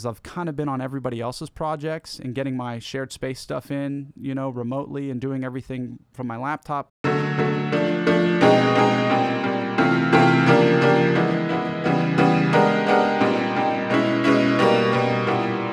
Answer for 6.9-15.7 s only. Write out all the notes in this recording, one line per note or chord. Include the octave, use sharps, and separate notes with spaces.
D3 F#3 A3
D3 F#3 A3
F3 A3 D4
F3 A3 D4
B2 G#3 C4 D#4 G#4
B2 G#3 C4 D#4 G#4
A#2 G3 C4
A#2 G3 C4
C3 E3 A3 C4 F4
C3 E3 A3 C4 F4
C#3 F3 A#3 D4 G4
C#3 F3 A#3 D4 G4
E3 G#3 B3 E4
E3 G#3 B3 E4
C#3 E3 G3 B3
C#3 E3 G3 B3
G#3 B3 D4 G4 A#4
G#3 B3 D4 G4 A#4
A#2 G3 C4 D#4 G4
A#2 G3 C4 D#4 G4
B2 G#3 C#4 E4
B2 G#3 C#4 E4
B2 G3 A#3
B2 G3 A#3
A#2 G3 B3 E4